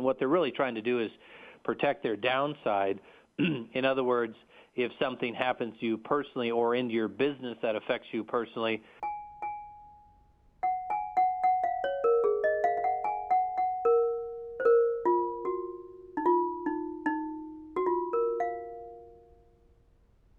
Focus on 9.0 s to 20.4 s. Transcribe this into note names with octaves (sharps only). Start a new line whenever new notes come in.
G#5
G#5
F#5
G#5
F#5
F#5
F5
C#5
A#4
G#4
D#5
F5
F5
F#5
G#5
F#5
F#5
A#4
C5
A#4
F4
F#4
D#4
F4
D#4
D#4
F#4
F4
A#4
F5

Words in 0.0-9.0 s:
And what they're really trying to do is protect their downside. in other words, if something happens to you personally or into your business that affects you personally,